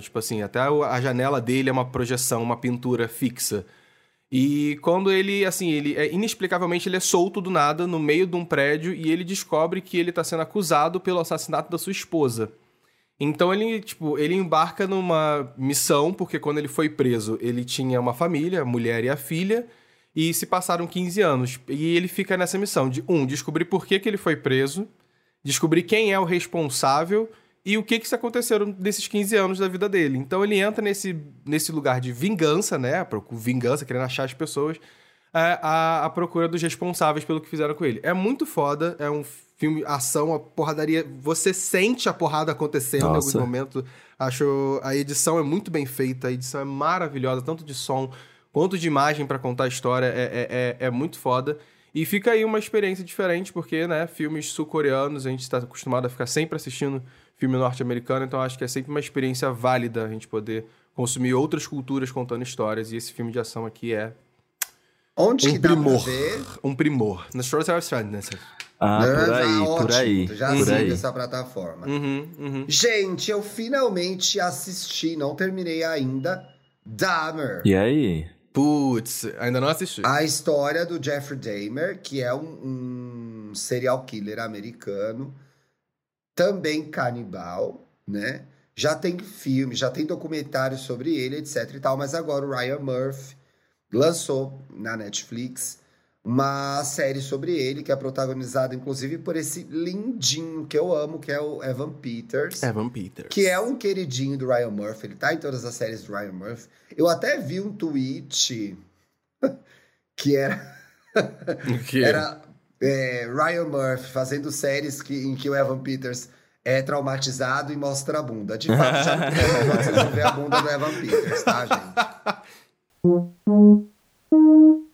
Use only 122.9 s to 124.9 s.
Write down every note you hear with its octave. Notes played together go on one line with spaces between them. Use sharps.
F3
G#3
D#4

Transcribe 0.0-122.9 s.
Tipo assim, até a janela dele é uma projeção, uma pintura fixa. E quando ele, assim, ele é, inexplicavelmente ele é solto do nada no meio de um prédio e ele descobre que ele tá sendo acusado pelo assassinato da sua esposa. Então ele, tipo, ele embarca numa missão, porque quando ele foi preso, ele tinha uma família, a mulher e a filha, e se passaram 15 anos. E ele fica nessa missão de, um, descobrir por que, que ele foi preso, descobrir quem é o responsável e o que que se aconteceram nesses 15 anos da vida dele. Então ele entra nesse, nesse lugar de vingança, né? Vingança, querendo achar as pessoas, é, a, a procura dos responsáveis pelo que fizeram com ele. É muito foda, é um filme, ação, a porradaria. Você sente a porrada acontecendo em alguns Nossa. momentos. Acho a edição é muito bem feita, a edição é maravilhosa, tanto de som quanto de imagem pra contar a história. É, é, é, é muito foda. E fica aí uma experiência diferente, porque, né, filmes sul-coreanos, a gente está acostumado a ficar sempre assistindo filme norte-americano, então acho que é sempre uma experiência válida a gente poder consumir outras culturas contando histórias, e esse filme de ação aqui é Onde um que dá primor. pra ver? Um primor. Na Stories of Sadness. Ah, Não, por ah, aí, por ótimo, aí. tu Já por aí. essa plataforma. Uhum, uhum. Gente, eu finalmente assisti, não terminei ainda, Dahmer. E aí? Putz, ainda não assisti. A história do Jeffrey Dahmer, que é um, um serial killer americano, também canibal, né? Já tem filme, já tem documentário sobre ele, etc e tal, mas agora o Ryan Murphy lançou na Netflix uma série sobre ele, que é protagonizada inclusive por esse lindinho que eu amo, que é o Evan Peters. Evan Peters. Que é um queridinho do Ryan Murphy, ele tá em todas as séries do Ryan Murphy. Eu até vi um tweet que era, Que- era é, Ryan Murphy fazendo séries que, em que o Evan Peters é traumatizado e mostra a bunda. De fato, já não tem vocês vão ver a bunda do Evan Peters, tá, gente?